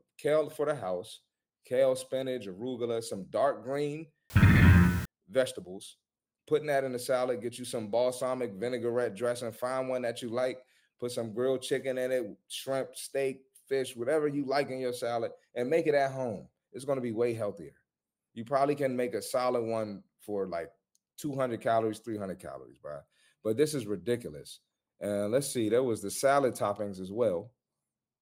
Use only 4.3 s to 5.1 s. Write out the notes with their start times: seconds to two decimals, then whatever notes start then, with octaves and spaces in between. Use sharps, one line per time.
4.36 F#2
4.42 B2
4.49 G2
4.55 A#2
4.61 F2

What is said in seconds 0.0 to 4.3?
kale for the house, kale, spinach, arugula, some dark green